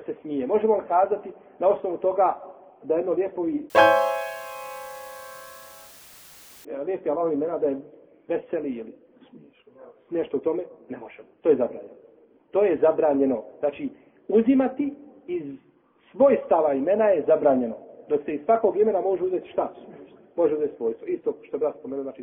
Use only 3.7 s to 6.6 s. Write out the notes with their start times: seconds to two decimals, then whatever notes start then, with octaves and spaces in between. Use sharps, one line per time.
3.75 C5 C#5 E5 G#5 G6